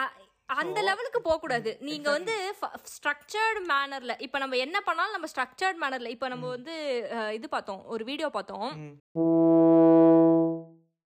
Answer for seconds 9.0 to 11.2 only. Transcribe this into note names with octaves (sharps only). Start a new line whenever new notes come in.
E3